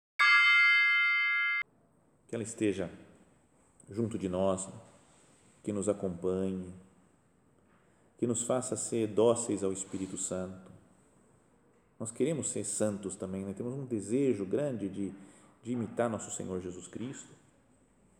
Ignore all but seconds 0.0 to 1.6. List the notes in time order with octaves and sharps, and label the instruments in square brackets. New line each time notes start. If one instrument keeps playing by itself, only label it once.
[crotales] D6 F6 G#6 C7 C#7